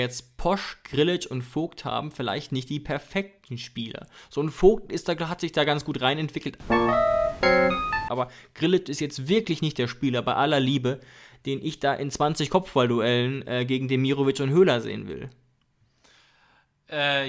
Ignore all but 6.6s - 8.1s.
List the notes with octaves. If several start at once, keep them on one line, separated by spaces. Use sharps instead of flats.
A#2 A#3 A5 C#6
D#5 E5
F#3 C4 F6 G#6 C7 C#7
D#6
A5